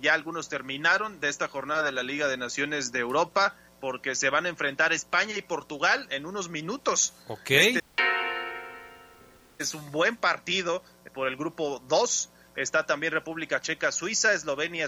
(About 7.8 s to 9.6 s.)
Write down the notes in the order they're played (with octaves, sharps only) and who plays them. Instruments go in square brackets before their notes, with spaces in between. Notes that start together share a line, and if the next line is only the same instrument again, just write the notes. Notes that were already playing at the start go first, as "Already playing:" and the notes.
[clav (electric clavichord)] C4 F4 F#4 A4 A#4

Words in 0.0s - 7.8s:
ya algunos terminaron de esta jornada de la Liga de Naciones de Europa porque se van a enfrentar España y Portugal en unos minutos. Este